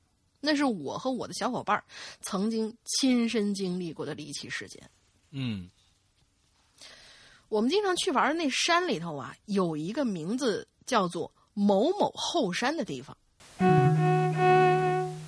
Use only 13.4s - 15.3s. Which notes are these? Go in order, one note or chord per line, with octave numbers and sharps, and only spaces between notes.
F#3 F#4
D#3
C#3
D#3
F#4
F#4